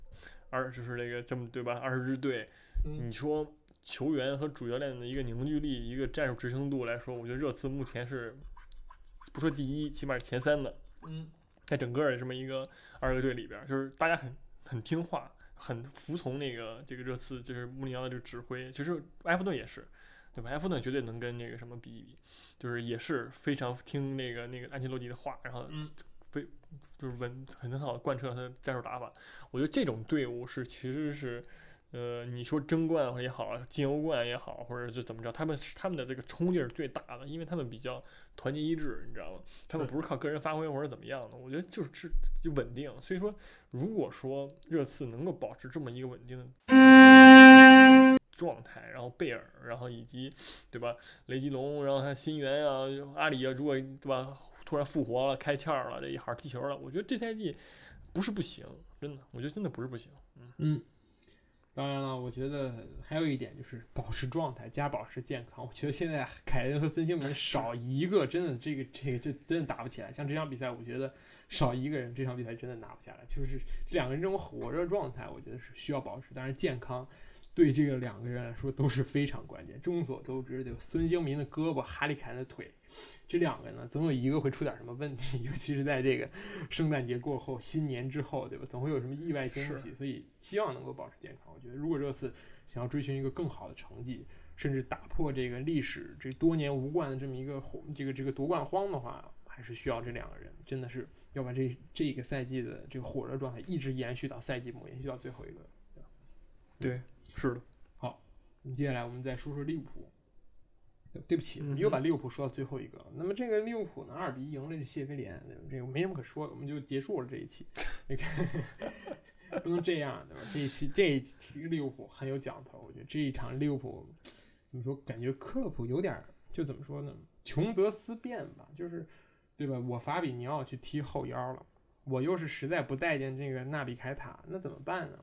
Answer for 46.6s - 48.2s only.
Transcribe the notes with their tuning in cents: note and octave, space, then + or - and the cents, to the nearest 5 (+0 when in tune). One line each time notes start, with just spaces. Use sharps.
C4 +5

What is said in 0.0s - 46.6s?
二就是这个这么对吧？二十支队，你说球员和主教练的一个凝聚力、一个战术执行度来说，我觉得热刺目前是不说第一，起码是前三的。嗯，在整个的这么一个二十个队里边，就是大家很很听话，很服从那个这个热刺，就是穆里尼奥的这个指挥。其实埃弗顿也是。对吧？埃弗顿绝对能跟那个什么比一比，就是也是非常听那个那个安切洛蒂的话，然后非就是稳很好的贯彻他的战术打法。我觉得这种队伍是其实是，呃，你说争冠也好，进欧冠也好，或者就怎么着，他们他们的这个冲劲是最大的，因为他们比较团结一致，你知道吗？他们不是靠个人发挥或者怎么样的，我觉得就是就稳定。所以说，如果说热刺能够保持这么一个稳定的。